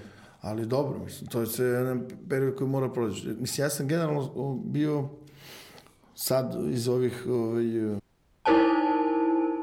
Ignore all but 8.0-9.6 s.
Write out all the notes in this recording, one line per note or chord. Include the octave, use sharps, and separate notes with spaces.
D#4 E4 A#4 C5 G#5 A5